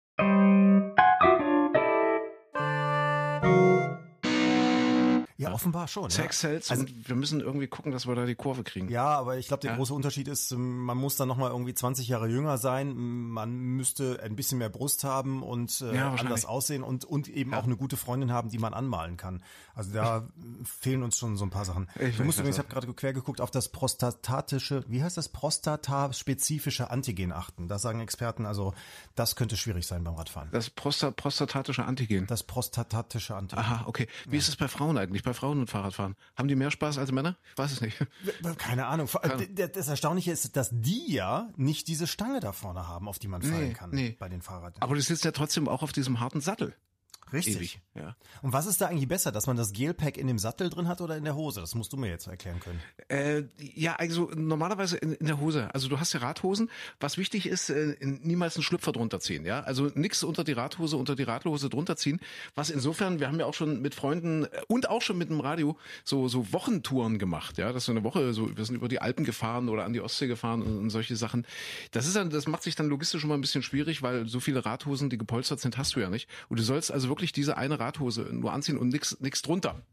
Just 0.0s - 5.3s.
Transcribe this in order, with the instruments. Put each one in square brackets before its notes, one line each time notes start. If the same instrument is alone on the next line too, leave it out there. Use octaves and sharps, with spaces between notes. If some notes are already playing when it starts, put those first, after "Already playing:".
[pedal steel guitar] G3 C5 C#5 D#5
F#5 G#5 C6
F4 F#4 E5 D6 D#6
D4 F4 C#5
E4 G4 A4 D5 D#5
[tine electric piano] D3 C5 [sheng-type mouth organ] D4 D5
[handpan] C#3 E3 [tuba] F#3 [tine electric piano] A#4 D#5 C#6 [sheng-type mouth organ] F5
[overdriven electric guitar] B3 D#4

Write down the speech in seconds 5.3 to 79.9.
Ja, offenbar schon. Sex ja. Cells Also, und wir müssen irgendwie gucken, dass wir da die Kurve kriegen. Ja, aber ich glaube, der große Unterschied ist, ähm, man muss dann nochmal irgendwie 20 Jahre jünger sein, man müsste ein bisschen mehr Brust haben und äh, Ja, anders aussehen und, und eben auch eine gute Freundin haben, die man anmalen kann. Also da fehlen uns schon so ein paar Sachen. Ich du musst weiß, übrigens, ich habe gerade quer geguckt, auf das prostatatische, wie heißt das, prostataspezifische Antigen achten. Da sagen Experten, also das könnte schwierig sein beim Radfahren. Das Prostat, prostatatische Antigen. Das prostatatische Antigen. Aha, okay. Wie ist es bei Frauen eigentlich, bei Frauen und Fahrradfahren? Haben die mehr Spaß als Männer? Ich weiß es nicht. Keine Ahnung. D- Das Erstaunliche ist, dass die ja nicht diese Stange da vorne haben, auf die man fallen Nee, kann nee. bei den Fahrrädern. Aber du sitzt ja trotzdem auch auf diesem harten Sattel. Richtig. Ewig, ja. Und was ist da eigentlich besser, dass man das Gelpack in dem Sattel drin hat oder in der Hose? Das musst du mir jetzt erklären können. Äh, ja, also normalerweise in, in der Hose. Also du hast ja Radhosen. Was wichtig ist, äh, niemals einen Schlüpfer drunter ziehen. Ja, also nichts unter die Radhose, unter die Radlose drunter ziehen. Was insofern, wir haben ja auch schon mit Freunden äh, und auch schon mit dem Radio so so Wochentouren gemacht. Ja, das ist so eine Woche. So, wir sind über die Alpen gefahren oder an die Ostsee gefahren und, und solche Sachen. Das ist dann, das macht sich dann logistisch schon mal ein bisschen schwierig, weil so viele Radhosen, die gepolstert sind, hast du ja nicht. Und du sollst also wirklich diese eine Radhose nur anziehen und nix nix drunter.